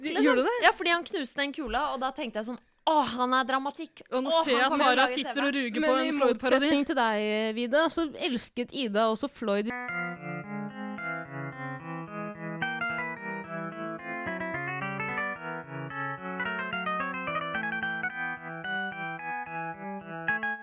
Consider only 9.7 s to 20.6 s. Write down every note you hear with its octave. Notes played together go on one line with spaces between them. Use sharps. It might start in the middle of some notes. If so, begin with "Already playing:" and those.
Already playing: B3
F3 F5
D3
G#3
C4
E3 F5
C#3
C4
E3
G#3
E3
A#3 G5
F5
E3
B4
G3 A#4
E3 E4
A3 E4
C4 F4
F#3 E4
E4
C#3 F4
F#4
G3 G4
A4
B3
D5
E3 A#4
C#3
C#4 A4
F#3
B4
A3 A#4
C5
F#3 F5
D#5
C4 C#5
C5
E3 D5
D#5
D5
A3 G5
G#5
G5
E3 G5
F#5
B3 G5
E3
G3 F#5
E3 G5
B3 G#5
E3 G#5
G3
E3
A3 G#5
G#5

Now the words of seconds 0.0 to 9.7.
liksom. Gjorde du det? Ja, fordi han knuste den kula, og da tenkte jeg sånn Å, han er dramatikk. Og nå Åh, ser jeg at Tara sitter TV. og ruger på Men i en Floyd-parodi. Men motsetning til deg, Vida, så elsket Ida også Floyd